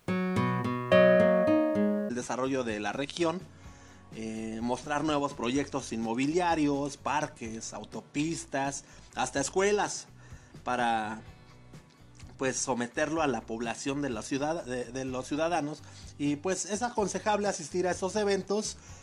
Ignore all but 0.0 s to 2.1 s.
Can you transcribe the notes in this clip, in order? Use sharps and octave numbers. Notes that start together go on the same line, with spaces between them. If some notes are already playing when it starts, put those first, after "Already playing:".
F#3
B2
B2
F#3 C#5 D#5
A#3
D#4
G#3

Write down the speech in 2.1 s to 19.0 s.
el desarrollo de la región eh, mostrar nuevos proyectos inmobiliarios, parques, autopistas, hasta escuelas, para pues someterlo a la población de la ciudad, de, los ciudadanos. Y pues es aconsejable asistir a esos eventos